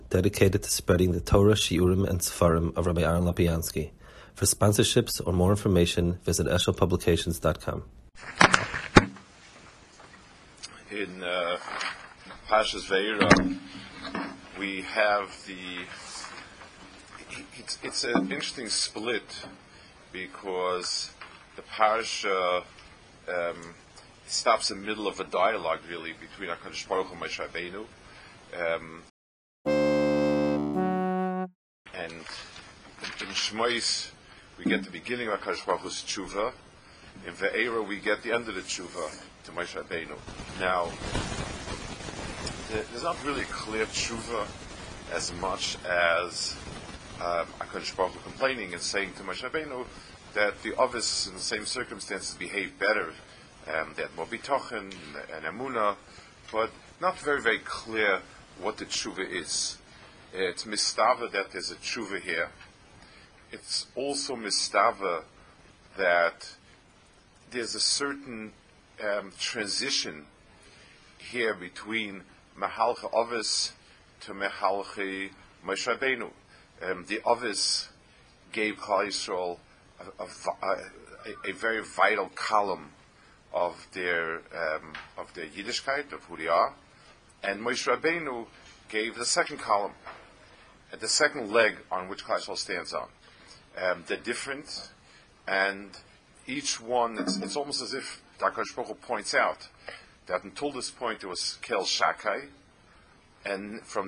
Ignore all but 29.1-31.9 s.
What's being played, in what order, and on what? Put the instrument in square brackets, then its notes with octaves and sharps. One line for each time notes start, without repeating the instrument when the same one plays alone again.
[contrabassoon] D2 [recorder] C5
[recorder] F#3